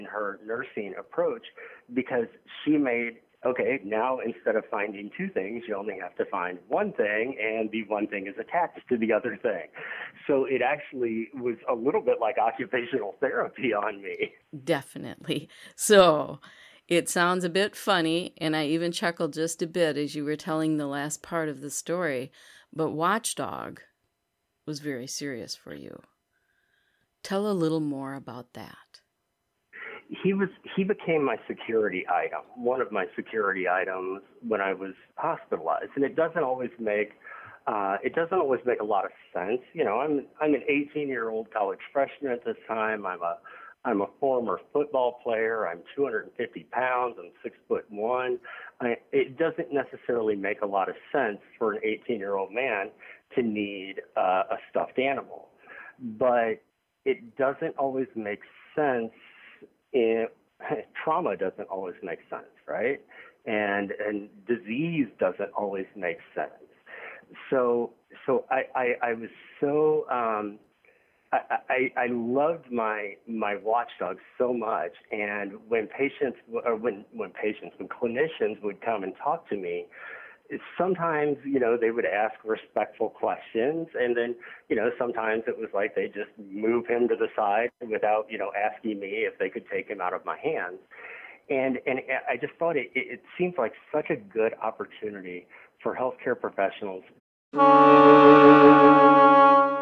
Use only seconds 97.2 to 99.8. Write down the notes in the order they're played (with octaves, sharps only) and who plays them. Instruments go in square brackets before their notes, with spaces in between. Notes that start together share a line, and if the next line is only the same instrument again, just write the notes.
[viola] D3 [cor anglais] C#4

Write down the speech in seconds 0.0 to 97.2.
her nursing approach because she made okay, now instead of finding two things, you only have to find one thing, and the one thing is attached to the other thing. So it actually was a little bit like occupational therapy on me. Definitely. So it sounds a bit funny, and I even chuckled just a bit as you were telling the last part of the story, but Watchdog was very serious for you. Tell a little more about that he was he became my security item, one of my security items when I was hospitalized, and it doesn't always make uh, it doesn't always make a lot of sense. You know, I'm I'm an 18 year old college freshman at this time. I'm a I'm a former football player. I'm 250 pounds. I'm six foot one. I, it doesn't necessarily make a lot of sense for an 18 year old man to need uh, a stuffed animal, but it doesn't always make sense it, trauma doesn't always make sense, right? And and disease doesn't always make sense. So so I I, I was so um, I, I I loved my my watchdog so much, and when patients or when when patients when clinicians would come and talk to me, sometimes you know they would ask respectful questions and then you know sometimes it was like they just move him to the side without you know asking me if they could take him out of my hands. And and i just thought it it seems like such a good opportunity for healthcare professionals